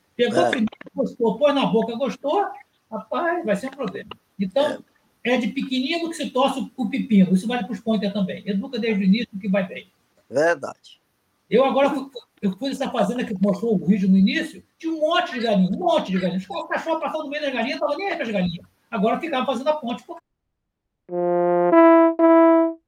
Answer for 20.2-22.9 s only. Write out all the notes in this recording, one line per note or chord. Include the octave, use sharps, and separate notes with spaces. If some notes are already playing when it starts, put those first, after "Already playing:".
F3
E4
E4